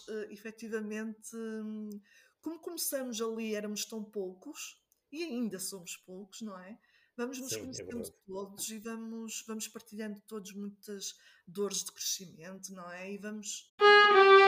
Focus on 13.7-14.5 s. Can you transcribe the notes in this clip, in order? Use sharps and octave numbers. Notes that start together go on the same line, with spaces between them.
G#4
G4